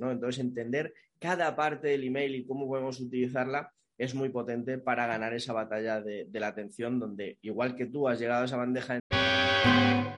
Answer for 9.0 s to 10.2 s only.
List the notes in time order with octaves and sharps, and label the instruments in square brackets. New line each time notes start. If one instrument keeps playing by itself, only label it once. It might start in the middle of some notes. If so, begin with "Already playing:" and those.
[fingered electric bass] F#2 C4 [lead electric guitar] G4 B4 [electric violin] C#5 G6
[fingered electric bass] G#2 D3 [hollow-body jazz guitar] B3 C5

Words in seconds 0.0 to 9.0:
¿no? Entonces, entender cada parte del email y cómo podemos utilizarla es muy potente para ganar esa batalla de, la atención donde, igual que tú has llegado a esa bandeja de